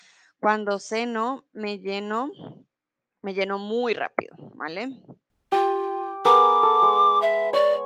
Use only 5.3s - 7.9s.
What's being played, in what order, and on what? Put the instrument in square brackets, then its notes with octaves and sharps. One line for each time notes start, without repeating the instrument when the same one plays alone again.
[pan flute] F4 [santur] G4
[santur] B3 G#4 A#4 [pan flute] D6
[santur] A4
G#3
[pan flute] E5
[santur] C#5 [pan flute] D5